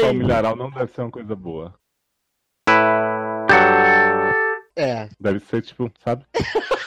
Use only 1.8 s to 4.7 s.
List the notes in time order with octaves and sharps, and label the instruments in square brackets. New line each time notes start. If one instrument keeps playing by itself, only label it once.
[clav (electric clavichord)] A2 E4 B4
[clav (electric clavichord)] G2 F#3 [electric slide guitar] G4 A4 F#5